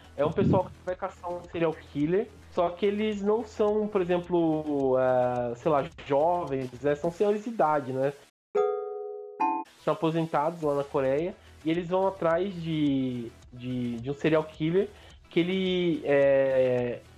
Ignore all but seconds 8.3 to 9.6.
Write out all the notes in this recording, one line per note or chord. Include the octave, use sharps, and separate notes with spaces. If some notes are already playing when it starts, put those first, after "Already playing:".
G#4 A4 B4 D5 F#5 D#6
C#4 D4 E4 F#5 A5 C6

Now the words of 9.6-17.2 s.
São aposentados lá na Coreia e eles vão atrás de, de, de um serial killer que ele eh,